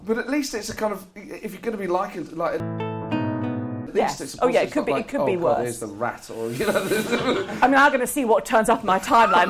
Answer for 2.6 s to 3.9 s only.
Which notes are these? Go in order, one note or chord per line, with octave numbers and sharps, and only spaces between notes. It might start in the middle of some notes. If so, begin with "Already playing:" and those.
Already playing: A2 E3
A4
A2
G#2 B2 D#4
B3